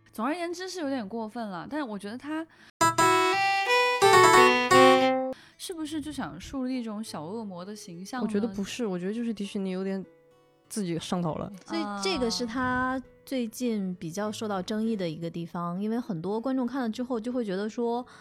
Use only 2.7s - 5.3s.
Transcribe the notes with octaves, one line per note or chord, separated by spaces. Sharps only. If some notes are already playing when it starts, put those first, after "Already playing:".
E4
E4 F#4
G4
B4
G4 A4
F#4
E4
B3 F#4
C4 F#4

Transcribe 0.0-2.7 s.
总而言之是有点过分了，但是我觉得他